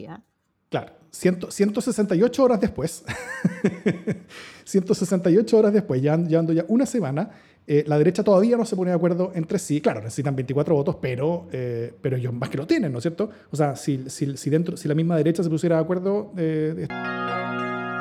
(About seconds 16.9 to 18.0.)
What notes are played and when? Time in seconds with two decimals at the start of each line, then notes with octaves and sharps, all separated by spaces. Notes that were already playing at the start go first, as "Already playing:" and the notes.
Already playing: B2 F#3 F5 G#5
17.04 D#5
17.27 B2 F#3 F5
17.59 F5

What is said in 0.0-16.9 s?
¿eh? Claro, 168 horas después, 168 horas después, ya llevando ya una semana, eh, la derecha todavía no se pone de acuerdo entre sí. Claro, necesitan 24 votos, pero, eh, pero ellos más que lo tienen, ¿no es cierto? O sea, si, si, si, dentro, si la misma derecha se pusiera de acuerdo, eh,